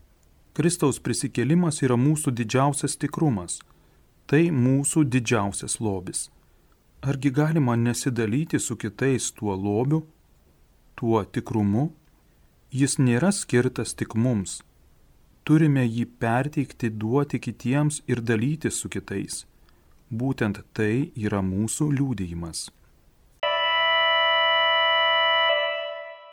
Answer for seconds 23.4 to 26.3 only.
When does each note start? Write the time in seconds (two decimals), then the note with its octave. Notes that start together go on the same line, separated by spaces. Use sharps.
23.43 D5 E5 B5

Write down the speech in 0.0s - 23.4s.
Kristaus prisikėlimas yra mūsų didžiausias tikrumas Tai mūsų didžiausias lobis. Argi galima nesidalyti su kitais tuo lobiu, tuo tikrumu? Jis nėra skirtas tik mums. Turime jį perteikti, duoti kitiems ir dalyti su kitais. Būtent tai yra mūsų liūdėjimas.